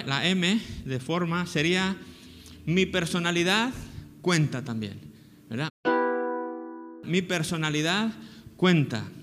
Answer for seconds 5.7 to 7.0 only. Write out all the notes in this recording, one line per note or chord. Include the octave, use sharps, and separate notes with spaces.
B3 E4 G4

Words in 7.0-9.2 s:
Mi personalidad cuenta.